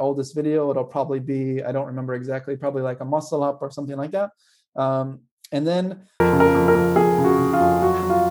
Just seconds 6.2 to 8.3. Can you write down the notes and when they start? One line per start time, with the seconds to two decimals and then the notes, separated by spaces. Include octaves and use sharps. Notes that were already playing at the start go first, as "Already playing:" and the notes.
Already playing: F2 A#4
6.33 C#3
6.40 A#4
6.55 F2
6.68 A#4
6.75 F2
6.96 F2 G#4
7.18 C#3
7.24 F#4
7.39 C#3
7.53 F4
7.60 F2
7.82 F#3 F#4
8.03 F#3
8.10 F4